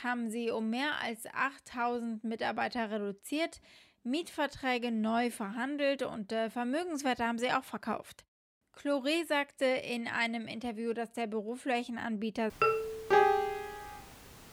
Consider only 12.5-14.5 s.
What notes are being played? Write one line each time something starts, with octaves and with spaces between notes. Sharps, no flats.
A4
G4 G#4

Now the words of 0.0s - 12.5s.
haben sie um mehr als 8000 Mitarbeiter reduziert. Mietverträge neu verhandelt und äh, Vermögenswerte haben sie auch verkauft. Chloré sagte in einem Interview, dass der Büroflächenanbieter